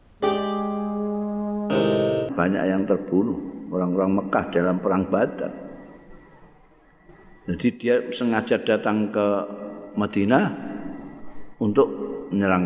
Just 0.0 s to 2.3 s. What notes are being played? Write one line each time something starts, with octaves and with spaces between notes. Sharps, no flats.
G#3 G4 G#4 D5
A2 C3 D#3 D#4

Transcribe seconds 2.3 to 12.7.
banyak yang terbunuh orang-orang Mekah dalam perang Badar. Jadi dia sengaja datang ke Medina untuk menyerang